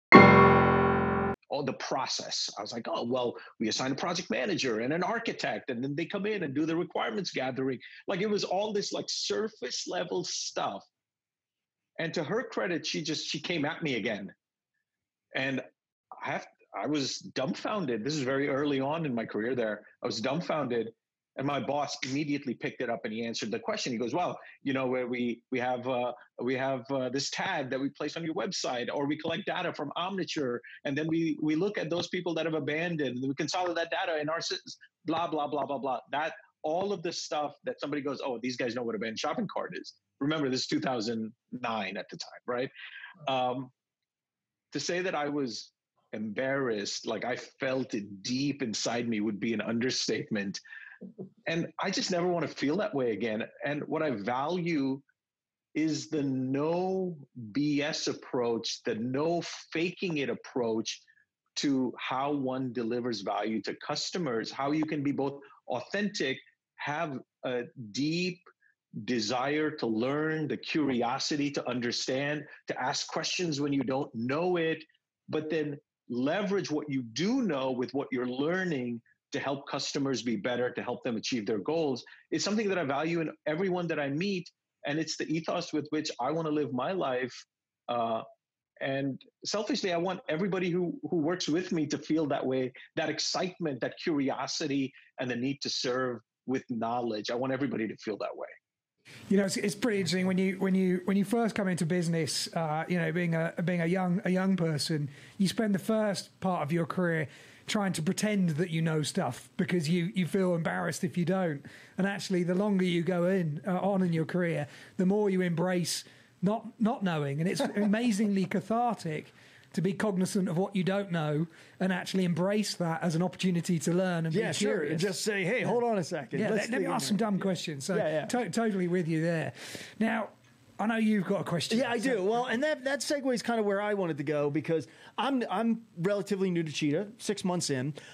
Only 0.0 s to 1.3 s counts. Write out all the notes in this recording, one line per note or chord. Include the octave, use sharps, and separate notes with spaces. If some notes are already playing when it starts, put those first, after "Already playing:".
F1 G3 C#6 C7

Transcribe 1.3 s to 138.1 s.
all the process. I was like, oh, well, we assign a project manager and an architect, and then they come in and do the requirements gathering. Like it was all this like surface level stuff. And to her credit, she just she came at me again. And I have I was dumbfounded. This is very early on in my career there. I was dumbfounded and my boss immediately picked it up and he answered the question. He goes, "Well, you know, where we we have uh, we have uh, this tag that we place on your website, or we collect data from Omniture, and then we we look at those people that have abandoned, and we consolidate that data in our blah blah blah blah blah. That all of the stuff that somebody goes, oh, these guys know what a abandoned shopping cart is. Remember, this is 2009 at the time, right? Um, to say that I was embarrassed, like I felt it deep inside me, would be an understatement and I just never want to feel that way again. And what I value is the no BS approach, the no faking it approach to how one delivers value to customers, how you can be both authentic, have a deep desire to learn, the curiosity to understand, to ask questions when you don't know it, but then leverage what you do know with what you're learning to help customers be better, to help them achieve their goals, is something that I value in everyone that I meet. And it's the ethos with which I want to live my life. Uh, and selfishly, I want everybody who, who works with me to feel that way that excitement, that curiosity, and the need to serve with knowledge. I want everybody to feel that way. You know, it's, it's pretty interesting when you when you when you first come into business. Uh, you know, being a being a young a young person, you spend the first part of your career trying to pretend that you know stuff because you, you feel embarrassed if you don't. And actually, the longer you go in uh, on in your career, the more you embrace not not knowing, and it's amazingly cathartic to be cognizant of what you don't know and actually embrace that as an opportunity to learn and yeah, be curious. Sure. And just say, hey, hold on a second. Yeah, let, let me ask some dumb questions. So, yeah, yeah. To- totally with you there. Now, I know you've got a question. Yeah, I do. Well, and that that segues kind of where I wanted to go because I'm I'm relatively new to Cheetah, six months in.